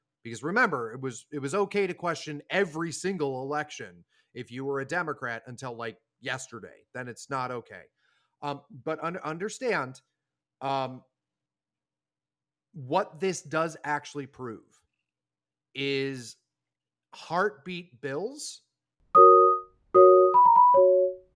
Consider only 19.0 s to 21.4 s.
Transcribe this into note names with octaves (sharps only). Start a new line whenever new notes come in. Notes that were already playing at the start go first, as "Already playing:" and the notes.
F#4 A#4 C#5 D#6
F#4 A#4 C#5 D#6
B5
A#5
B5
F#4 C#5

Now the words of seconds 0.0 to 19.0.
Because remember, it was it was okay to question every single election if you were a Democrat until like yesterday. Then it's not okay. Um, but un- understand um, what this does actually prove is heartbeat bills